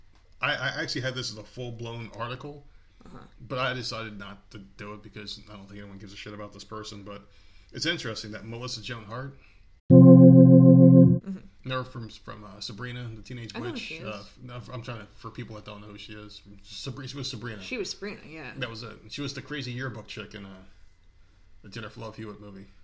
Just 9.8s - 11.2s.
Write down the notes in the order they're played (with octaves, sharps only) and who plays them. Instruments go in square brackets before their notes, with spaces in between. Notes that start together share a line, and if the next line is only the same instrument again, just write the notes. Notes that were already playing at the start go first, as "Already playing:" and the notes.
[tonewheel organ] C3 F3 C4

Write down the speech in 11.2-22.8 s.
no, from from uh, Sabrina the Teenage Mm-hmm. I know who Witch. Uh, no, I'm trying to for people that don't know who she is. Sabrina, she was Sabrina. She was Sabrina, yeah. that was it. She was the crazy yearbook chick in uh, the Jennifer Love Hewitt movie.